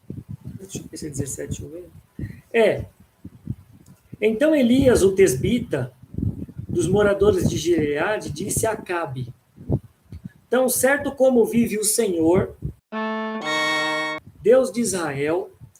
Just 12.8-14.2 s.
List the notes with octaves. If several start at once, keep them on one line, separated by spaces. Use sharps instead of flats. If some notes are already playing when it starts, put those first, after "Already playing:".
A3
D#3 C#6 A#6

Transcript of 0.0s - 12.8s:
Deixa eu ver se é 17.1 mesmo. É. Então Elias, o tesbita, dos moradores de Gileade, disse a Acabe: Tão certo como vive o Senhor,